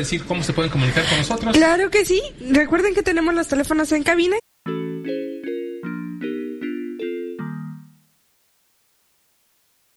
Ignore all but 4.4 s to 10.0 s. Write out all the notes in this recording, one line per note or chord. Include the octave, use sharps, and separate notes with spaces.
E3 A3 C#4 F#4 A4
C#4 E4 G#4 C5
C#4 F4 A#4
F3 A#3 D4
B3 D#4 G4 A#4
B3 D4 F4
C4 F4 A4
D#3 G3 A#3